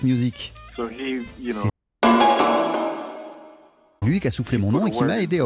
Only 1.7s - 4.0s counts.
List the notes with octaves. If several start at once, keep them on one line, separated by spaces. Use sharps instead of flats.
A#3 E4 F4
A#4 C#5 G#5
D3 E3
D#4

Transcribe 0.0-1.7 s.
Music. C'est